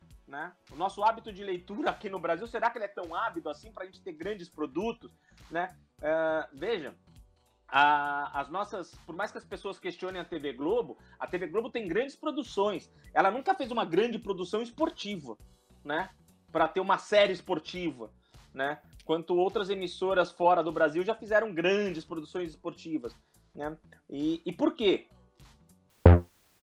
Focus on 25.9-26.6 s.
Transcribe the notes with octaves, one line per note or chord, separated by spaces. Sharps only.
F2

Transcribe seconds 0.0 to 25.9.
Né? O nosso hábito de leitura aqui no Brasil, será que ele é tão ávido assim para a gente ter grandes produtos? Né? Uh, veja, a, as nossas, por mais que as pessoas questionem a TV Globo, a TV Globo tem grandes produções. Ela nunca fez uma grande produção esportiva, né? Para ter uma série esportiva, né? Quanto outras emissoras fora do Brasil já fizeram grandes produções esportivas, né? E, e por quê?